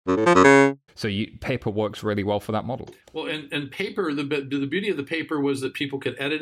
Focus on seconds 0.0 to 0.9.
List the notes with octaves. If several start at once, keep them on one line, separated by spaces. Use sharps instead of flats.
F#2
A2
F3
F#2
C#3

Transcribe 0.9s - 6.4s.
So you, paper works really well for that model. Well, and, and paper the the beauty of the paper was that people could edit